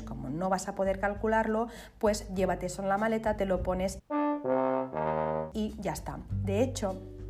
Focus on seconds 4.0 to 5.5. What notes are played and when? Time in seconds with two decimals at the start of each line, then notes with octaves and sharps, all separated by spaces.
4.10 D4
4.45 C3
4.92 D#2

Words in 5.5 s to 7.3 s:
y ya está. De hecho,